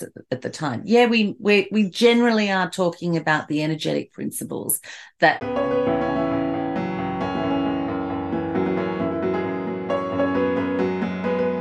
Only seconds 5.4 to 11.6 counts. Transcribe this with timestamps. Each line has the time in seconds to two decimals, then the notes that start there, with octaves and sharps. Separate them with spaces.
5.41 C#2 B3 B4
5.56 C#4 C#5
5.64 C#3
5.71 B3 B4
5.86 C#2 E3 E4
6.01 C#4
6.08 C#3
6.16 E3 E4
6.31 C#2
6.54 C#2
6.75 C#3 F#3 F#4
6.98 C#2
7.21 F#2 C#4
7.35 E3 E4
7.43 F#2
7.50 C#4
7.65 G#3
7.88 F#2
8.10 F#2
8.32 E3
8.55 F#2 F#3 F#4
8.66 F#3 F#4
8.77 F#2 C#4
8.99 F#2 E3 E4
9.11 E3 E4
9.22 F#3 F#4
9.33 G#3 G#4
9.44 F#2
9.67 F#3
9.89 F#2 C#4 C#5
10.12 F#2
10.19 C#4 C#5
10.34 F#3 B3 B4
10.56 F#2 B3 B4
10.79 F#3 G#3 F#4
11.01 F#3 G#3 F#4
11.24 G#3 B3 B4
11.39 B3 B4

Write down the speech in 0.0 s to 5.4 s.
at, at the time. Yeah, we, we we generally are talking about the energetic principles that